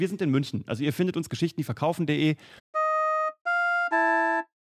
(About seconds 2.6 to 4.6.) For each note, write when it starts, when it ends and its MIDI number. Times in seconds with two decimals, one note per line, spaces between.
2.75 3.28 75
3.46 3.87 77
3.92 4.39 64
3.92 4.39 81